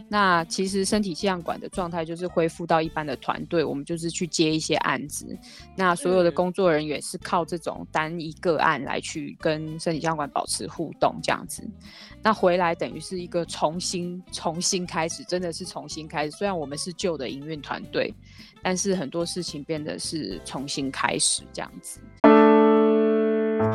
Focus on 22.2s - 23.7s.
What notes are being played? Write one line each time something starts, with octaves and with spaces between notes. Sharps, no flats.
A3 D4 A4
A2